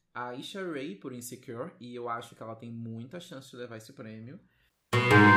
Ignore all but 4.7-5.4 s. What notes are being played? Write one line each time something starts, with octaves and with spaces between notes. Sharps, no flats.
B2
G#2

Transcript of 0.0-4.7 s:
A Isha Ray por Insecure, e eu acho que ela tem muita chance de levar esse prêmio